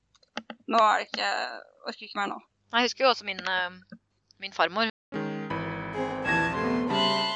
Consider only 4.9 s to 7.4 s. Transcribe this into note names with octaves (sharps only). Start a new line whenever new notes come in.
D#3 G#3 C#4
G#1 E3 B5
C4 G#4
A#1 D#2 E3 A5 G#6 A#6 E7
C3 A3 B3 C6
C#3 G3 C#4 E5 A5 B5 C6 F#6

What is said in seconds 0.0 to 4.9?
Nå er det ikke Orker ikke mer nå. Jeg husker jo også min, eh, min farmor.